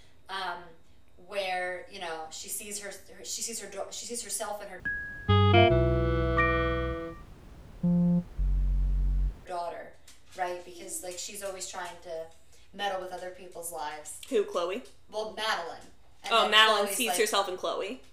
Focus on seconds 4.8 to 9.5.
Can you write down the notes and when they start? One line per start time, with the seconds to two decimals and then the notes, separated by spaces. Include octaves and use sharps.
4.85 G#6
5.29 G2 G#4
5.53 A#3 F4 E5
5.70 B1 E3
6.37 D6 A#6 D7
7.83 F3
8.38 F#1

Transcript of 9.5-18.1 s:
daughter, right? Because like she's always trying to meddle with other people's lives. Who, Chloe? Well, Madeline. And Oh, Madeline Chloe's sees like- herself in Chloe.